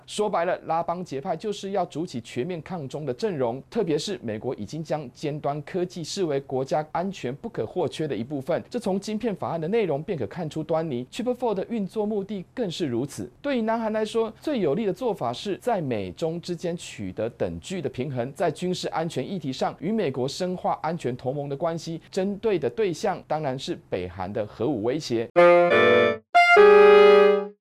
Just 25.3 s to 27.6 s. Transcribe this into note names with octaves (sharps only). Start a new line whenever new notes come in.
F3
G2 A#2 A3 B4 D5
F5
G3 G#4